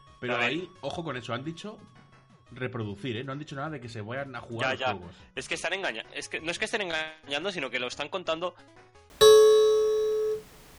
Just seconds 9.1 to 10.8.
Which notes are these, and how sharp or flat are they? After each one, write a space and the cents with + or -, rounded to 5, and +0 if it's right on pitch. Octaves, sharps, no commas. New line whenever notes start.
A4 -35 C#5 +0